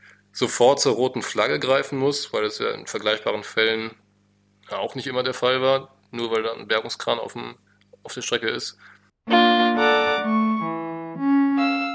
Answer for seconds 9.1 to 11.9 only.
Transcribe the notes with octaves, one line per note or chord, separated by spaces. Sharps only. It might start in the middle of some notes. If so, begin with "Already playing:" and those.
A#3 D4 F4
A4 D5 F#5 A#5 D6
A3 C#6
E3
C#4
F5 E6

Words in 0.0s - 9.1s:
sofort zur roten Flagge greifen muss, weil es ja in vergleichbaren Fällen auch nicht immer der Fall war, nur weil da ein Bergungskran auf, dem, auf der Strecke ist.